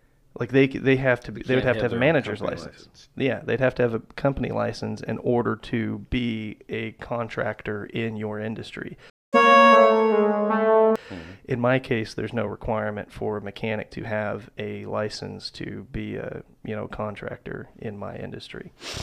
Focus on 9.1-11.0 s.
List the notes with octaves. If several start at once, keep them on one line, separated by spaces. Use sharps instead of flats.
A#3 C#5
A3
G#3
A3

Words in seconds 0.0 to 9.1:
like they they have to be they would can't have to have have a manager's license. license. Yeah, they'd have to have a company license in order to be a contractor in your industry.